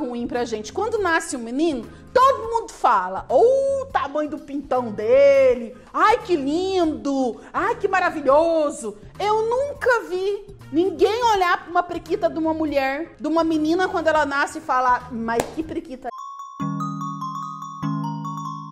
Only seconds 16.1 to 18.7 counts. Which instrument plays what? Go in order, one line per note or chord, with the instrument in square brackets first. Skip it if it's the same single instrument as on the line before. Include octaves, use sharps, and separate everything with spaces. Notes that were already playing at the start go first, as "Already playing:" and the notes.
Already playing: [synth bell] C6
C#6
C#6
D#3 G3 C#4 C#6
D#6
C#6
C6
C#6
D#6
C#6
D#3 G#3 C#4 C6
A#5
C#6
C#6
C6